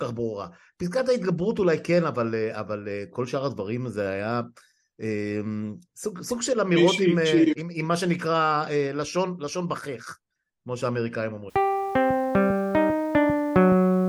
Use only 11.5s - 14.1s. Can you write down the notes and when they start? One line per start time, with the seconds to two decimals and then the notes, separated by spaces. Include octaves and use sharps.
11.56 G4
11.95 C4
12.35 G3
12.75 D#4
13.15 D4
13.56 F#3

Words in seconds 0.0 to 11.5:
כך ברורה. פסקת ההתגברות אולי כן, אבל, אבל כל שאר הדברים זה היה... אמ, סוג, סוג של אמירות עם, אה, עם, עם מה שנקרא אה, לשון, לשון בחך, כמו שהאמריקאים אומרים.